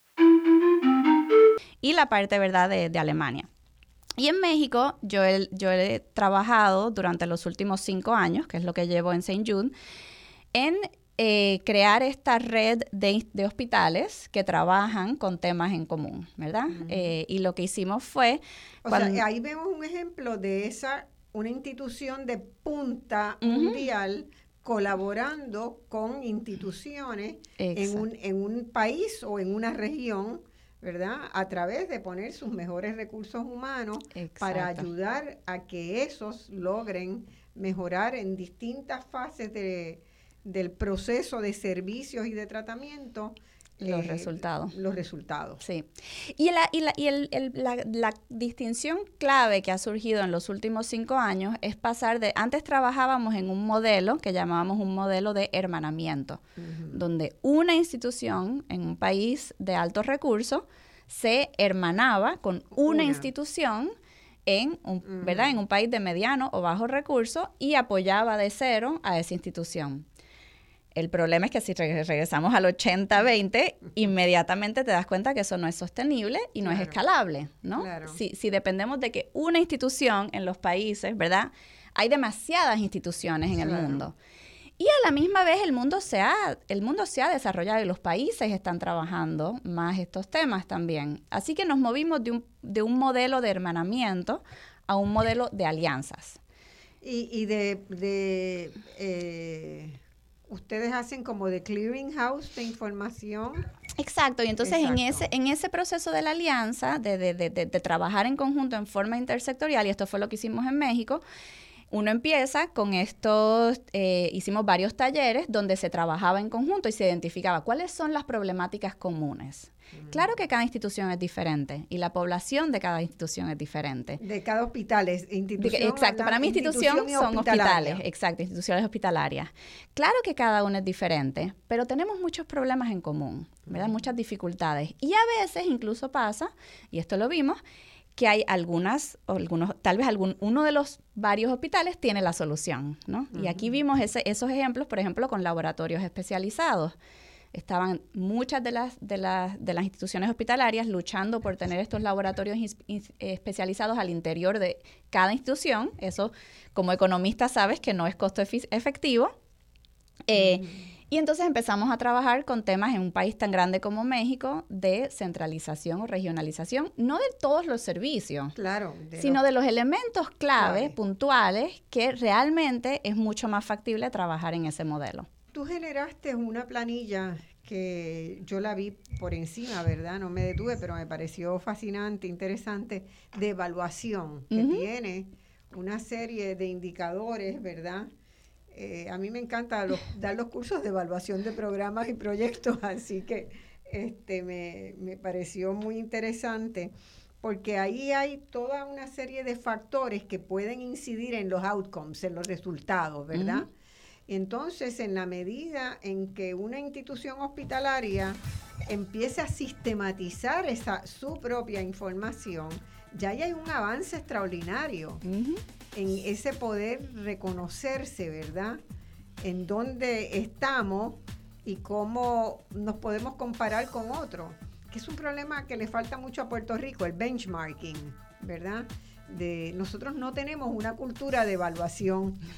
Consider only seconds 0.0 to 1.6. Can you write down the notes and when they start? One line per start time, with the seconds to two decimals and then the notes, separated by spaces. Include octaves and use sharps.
0.18 E4
0.44 E4
0.60 F4
0.82 C4
1.04 D#4
1.29 A4